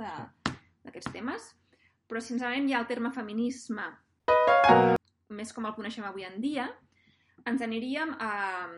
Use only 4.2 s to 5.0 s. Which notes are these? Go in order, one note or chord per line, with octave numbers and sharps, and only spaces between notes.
B4 D#5
C#5 F5
G#5
B2 F#3 A#3 F#5 A#5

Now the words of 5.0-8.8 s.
més com el coneixem avui en dia, ens aniríem a,